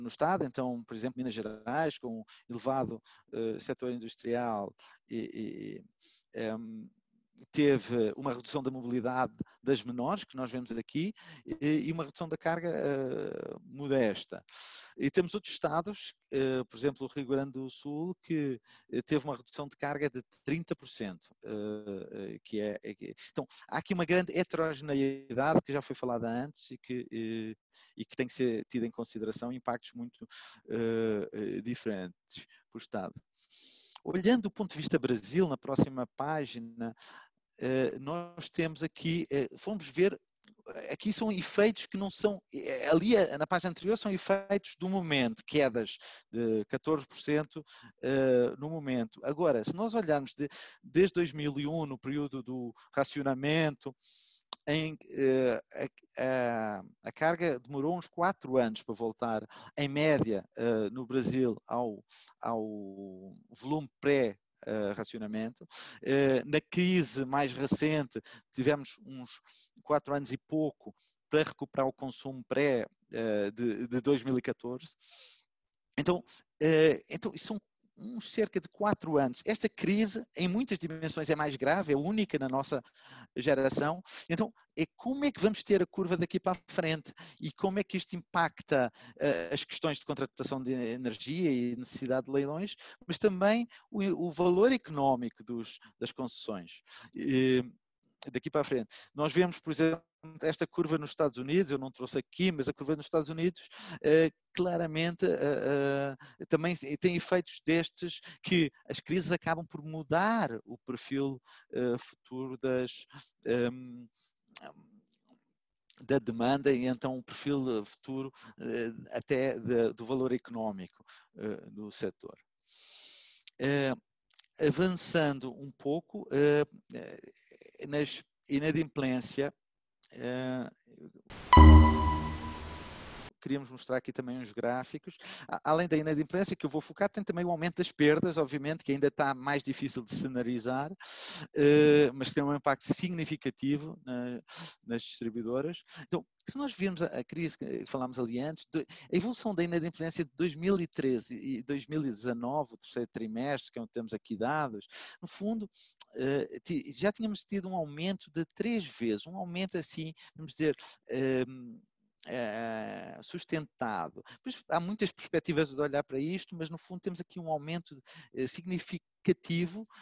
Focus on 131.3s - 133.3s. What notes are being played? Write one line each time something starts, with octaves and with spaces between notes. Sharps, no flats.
D#2 B5